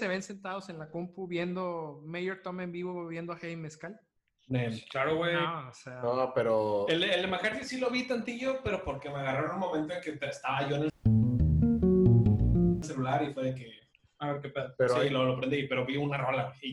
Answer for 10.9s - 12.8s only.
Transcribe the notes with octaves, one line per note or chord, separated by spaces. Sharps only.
A2
B2
D#2
A#3
F#3
A#2
G#2
A#1
F3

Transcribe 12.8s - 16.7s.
celular y fue de que. A ver qué pedo. pero sí, hay, lo, lo prendí, pero vi una rola y